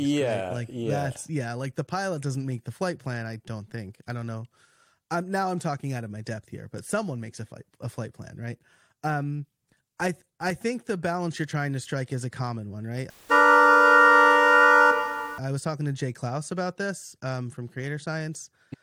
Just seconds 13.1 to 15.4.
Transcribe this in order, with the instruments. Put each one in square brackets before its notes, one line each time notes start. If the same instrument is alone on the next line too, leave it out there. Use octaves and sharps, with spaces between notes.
[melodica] D4 A#4 B4 A#5